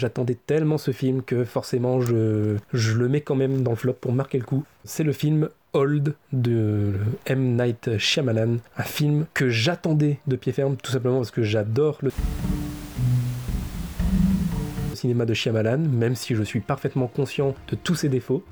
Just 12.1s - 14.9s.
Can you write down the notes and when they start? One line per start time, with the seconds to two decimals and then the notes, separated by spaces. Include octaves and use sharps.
12.18 D3
12.39 E3
12.44 D3
12.96 B2
13.48 D3
13.74 E3
13.99 E3
14.07 G3
14.14 E3
14.22 G3
14.30 E3
14.51 D3
14.77 D3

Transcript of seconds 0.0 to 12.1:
J'attendais tellement ce film que forcément, je le mets quand même dans le flop pour marquer le coup. C'est le film Old de M. Night Shyamalan, un film que j'attendais de pied ferme tout simplement parce que j'adore le